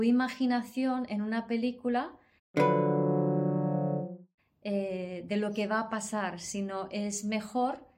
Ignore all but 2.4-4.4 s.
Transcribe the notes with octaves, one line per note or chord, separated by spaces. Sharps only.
D3 F3 F#3 B4